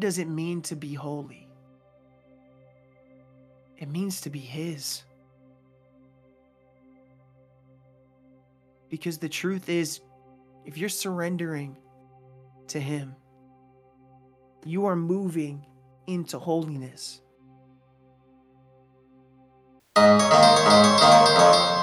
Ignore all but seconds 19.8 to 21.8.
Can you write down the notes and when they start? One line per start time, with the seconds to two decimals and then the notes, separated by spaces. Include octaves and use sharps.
19.96 G#2 D#5
20.20 C#5
20.31 D#3 A#3
20.43 C5
20.56 C#5
20.66 G#2 C5
20.84 C#5
20.98 D#3 A#3 C5
21.12 C#5
21.26 C5
21.36 F2 C#5
21.53 C5